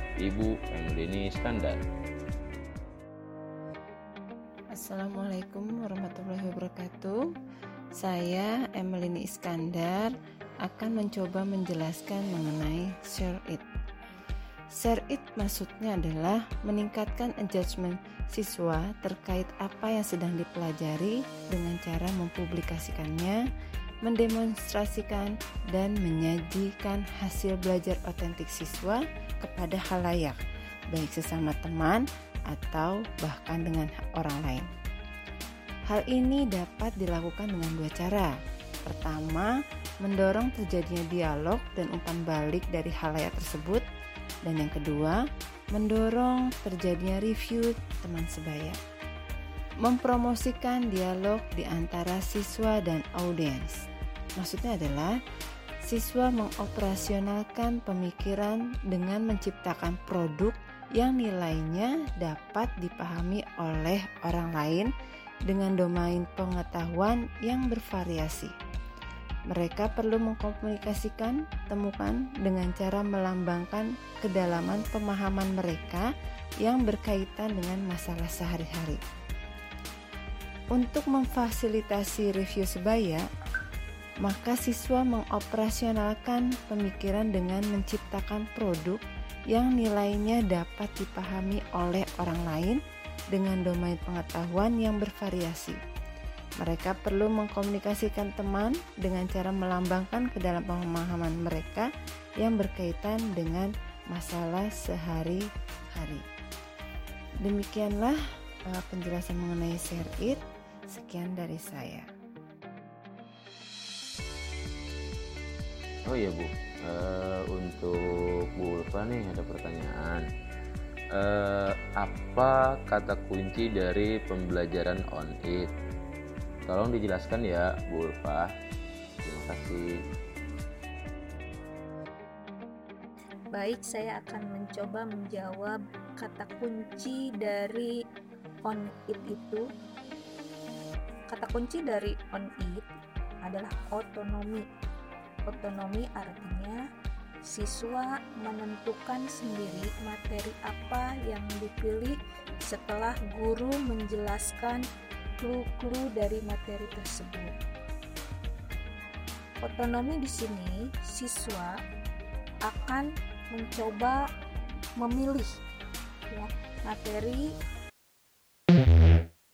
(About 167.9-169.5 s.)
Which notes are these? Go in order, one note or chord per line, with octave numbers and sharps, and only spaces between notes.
F3
C3
E2